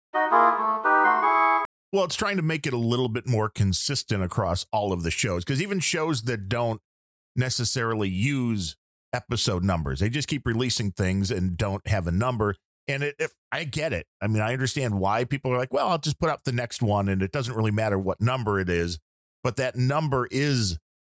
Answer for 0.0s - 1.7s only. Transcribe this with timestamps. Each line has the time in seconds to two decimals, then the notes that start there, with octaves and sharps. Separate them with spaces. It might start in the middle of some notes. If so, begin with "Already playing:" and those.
0.14 D#4 F#4 D#5
0.31 A#3 E4 F4 G#4
0.58 A3
0.84 D#4 G4 B4
1.04 A3 F#4 C6
1.22 E4 G#4 C#6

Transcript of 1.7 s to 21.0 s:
Well, it's trying to make it a little bit more consistent across all of the shows because even shows that don't necessarily use episode numbers, they just keep releasing things and don't have a number. And it, if I get it, I mean, I understand why people are like, well, I'll just put up the next one and it doesn't really matter what number it is. But that number is